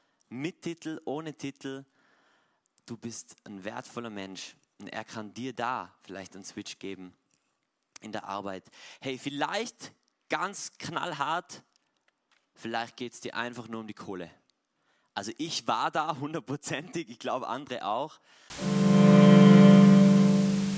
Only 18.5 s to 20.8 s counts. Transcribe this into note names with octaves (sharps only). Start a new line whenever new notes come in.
D3 F3 G3